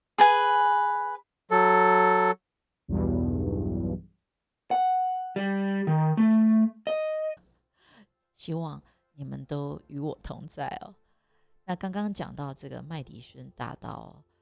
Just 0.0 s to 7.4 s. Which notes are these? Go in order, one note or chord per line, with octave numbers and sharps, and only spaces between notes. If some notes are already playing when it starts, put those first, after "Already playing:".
G#4 B4 G#5
F#3 A4
B1 E2 G2
F#5
G3
D#3
A3
D#5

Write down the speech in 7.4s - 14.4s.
希望你们都与我同在哦。那刚刚讲到这个麦迪逊大道，